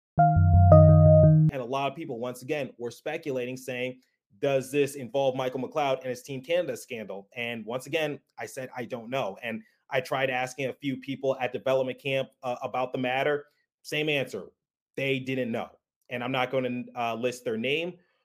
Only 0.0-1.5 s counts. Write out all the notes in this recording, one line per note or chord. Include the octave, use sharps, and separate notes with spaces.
D#3 F5
F#2
F#2
D#3 D#5
D#3
D#3
D#3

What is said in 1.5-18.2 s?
And a lot of people, once again, were speculating, saying, does this involve Michael McLeod and his Team Canada scandal? And once again, I said, I don't know. And I tried asking a few people at development camp uh, about the matter. Same answer. They didn't know. And I'm not going to uh, list their name